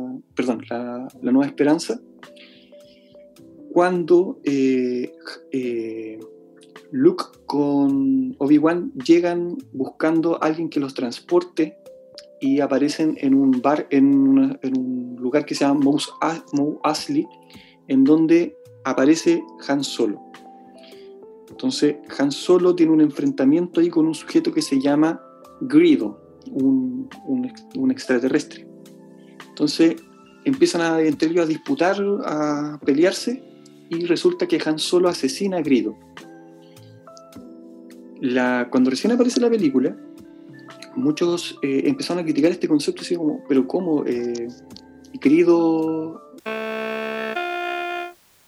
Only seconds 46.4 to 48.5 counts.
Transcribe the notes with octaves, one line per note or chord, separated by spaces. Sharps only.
A3
F4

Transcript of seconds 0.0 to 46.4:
perdón, la, nueva esperanza, cuando Luke con Obi-Wan llegan buscando a alguien que los transporte y aparecen en un bar, en, un lugar que se llama Mous Asley, en donde aparece Han Solo. Entonces, Han Solo tiene un enfrentamiento ahí con un sujeto que se llama Grido, un, extraterrestre. Entonces, empiezan a, entre ellos a disputar, a pelearse, y resulta que Han Solo asesina a Grido cuando recién aparece la película, muchos eh, empezaron a criticar este concepto así como, pero ¿cómo? Eh, querido